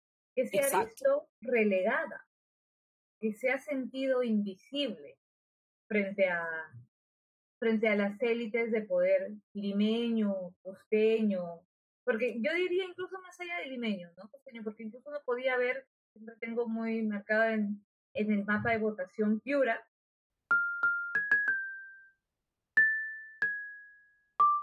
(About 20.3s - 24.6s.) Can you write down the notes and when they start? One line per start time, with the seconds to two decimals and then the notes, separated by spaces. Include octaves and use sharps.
20.51 F6
20.83 F6
21.15 G#6
21.32 G#6
21.48 G6
22.77 A6
23.42 G#6
24.40 D6